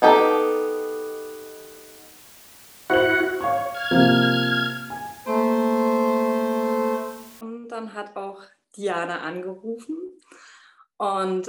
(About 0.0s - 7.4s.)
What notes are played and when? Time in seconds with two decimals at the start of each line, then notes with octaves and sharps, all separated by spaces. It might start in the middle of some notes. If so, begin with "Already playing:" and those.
0.02 B3 D#4 G4 A4
2.90 E4 F#4 C5 F#5 F#7
3.41 C#5 F5 C#6
3.75 F6 G#6
3.91 C3 F3 A#3
4.90 G#5
5.26 A3 A#3 C5